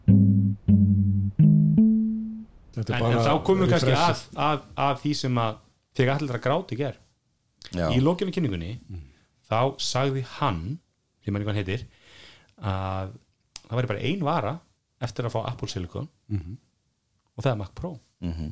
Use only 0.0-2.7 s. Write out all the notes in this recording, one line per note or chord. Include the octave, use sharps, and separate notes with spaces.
G#2 F#3 G3 C4
G2 F#3 G#3
D#3 G#3
A3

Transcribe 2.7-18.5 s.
Er en, þá komum við kannski að, refreshið. að, að því sem að þegar allir að gráti ger í lókinu kynningunni þá sagði hann sem hann einhvern heitir að það væri bara ein vara eftir að fá Apple Silicon og það er Mac Pro.